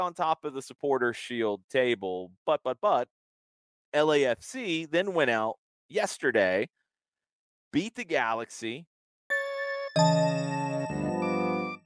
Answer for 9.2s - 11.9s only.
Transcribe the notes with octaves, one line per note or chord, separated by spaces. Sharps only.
C#5 A6
C#3 E3 D#5 A5
D2 G2 F3 B3
D6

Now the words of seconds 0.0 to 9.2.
on top of the supporter shield table. But, but, but, LAFC then went out yesterday, beat the Galaxy